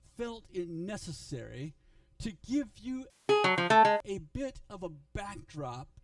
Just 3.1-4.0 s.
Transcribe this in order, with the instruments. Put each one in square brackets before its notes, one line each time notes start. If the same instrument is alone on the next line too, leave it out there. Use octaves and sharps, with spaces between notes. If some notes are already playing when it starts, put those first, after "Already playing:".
[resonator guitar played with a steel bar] G#4
F#3
F3
A3
G#3